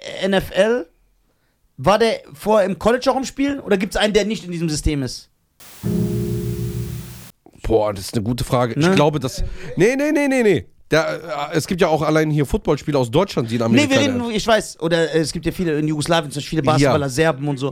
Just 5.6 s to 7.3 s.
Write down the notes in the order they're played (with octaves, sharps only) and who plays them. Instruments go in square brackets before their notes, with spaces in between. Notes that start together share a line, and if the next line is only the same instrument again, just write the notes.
[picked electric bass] D#1 B1 F3 G#3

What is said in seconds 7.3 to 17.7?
Boah, das ist eine gute Frage. Ne? Ich glaube, dass. Nee, nee, nee, nee, nee. Der, äh, es gibt ja auch allein hier Footballspieler aus Deutschland, die in Nee, Amerika wir reden, ich weiß, oder äh, es gibt ja viele in Jugoslawien, zum Beispiel viele Basketballer, Ja. Serben und so.